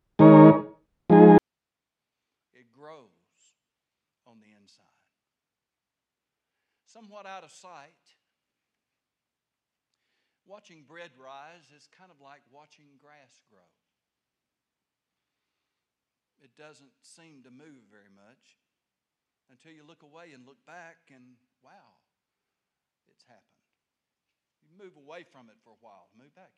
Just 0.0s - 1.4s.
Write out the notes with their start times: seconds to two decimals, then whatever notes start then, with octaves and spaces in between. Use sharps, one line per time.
0.19 D#3 G#3 D#4 A#4 C#5
1.10 F3 G#3 D#4 G#4